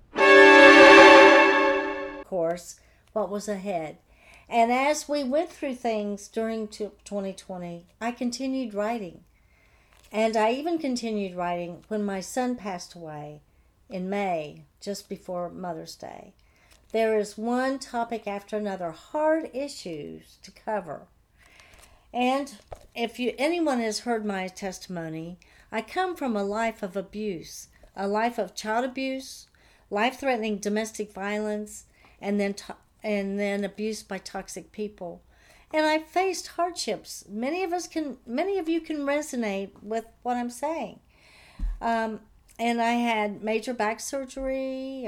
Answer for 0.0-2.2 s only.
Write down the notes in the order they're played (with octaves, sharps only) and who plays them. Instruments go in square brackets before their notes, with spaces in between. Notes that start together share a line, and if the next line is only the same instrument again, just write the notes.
[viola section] D4 E4 G4 C#5 A5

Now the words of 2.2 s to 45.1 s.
course, what was ahead. And as we went through things during 2020, I continued writing. And I even continued writing when my son passed away in May, just before Mother's Day. There is one topic after another, hard issues to cover. And if you anyone has heard my testimony, I come from a life of abuse, a life of child abuse, life-threatening domestic violence, and then to- and then abuse by toxic people. And I faced hardships. Many of us can, many of you can resonate with what I'm saying. Um, and I had major back surgery.